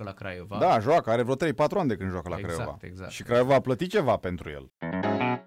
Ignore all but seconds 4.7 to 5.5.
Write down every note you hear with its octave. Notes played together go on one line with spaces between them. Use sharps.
E2
F#2
G#2 F#3 C#4 E4 G#4
B2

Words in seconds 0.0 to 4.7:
la Craiova. Da, joacă, are vreo 3-4 ani de când joacă la Exact, Craiova. exact. Și Craiova a plătit ceva pentru el.